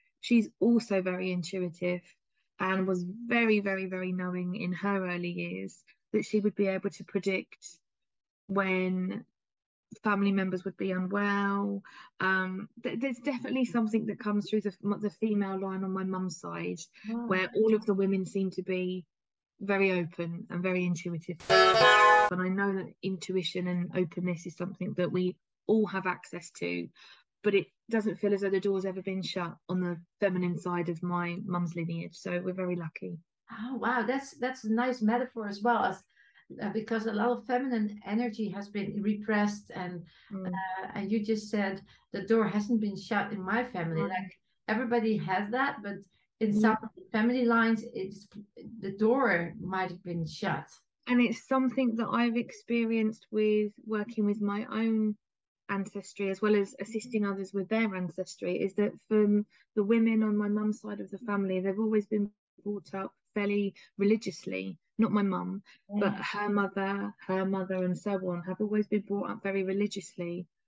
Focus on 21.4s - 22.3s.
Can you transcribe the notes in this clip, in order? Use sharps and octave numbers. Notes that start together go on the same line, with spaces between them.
F#3 A3
A3
G#3 B3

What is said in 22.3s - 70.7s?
And I know that intuition and openness is something that we all have access to. but it doesn't feel as though the door's ever been shut on the feminine side of my mum's lineage. So we're very lucky. Oh wow, that's that's a nice metaphor as well as uh, because a lot of feminine energy has been repressed and mm. uh, and you just said the door hasn't been shut in my family. Mm. Like everybody has that, but in mm. some family lines, it's the door might have been shut. And it's something that I've experienced with working with my own ancestry as well as assisting others with their ancestry is that from the women on my mum's side of the family they've always been brought up fairly religiously not my mum yeah. but her mother her mother and so on have always been brought up very religiously